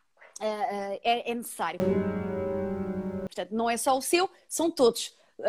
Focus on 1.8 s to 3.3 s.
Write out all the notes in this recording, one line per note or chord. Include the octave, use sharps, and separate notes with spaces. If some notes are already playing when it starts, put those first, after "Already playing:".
Already playing: F#3 G3
G#3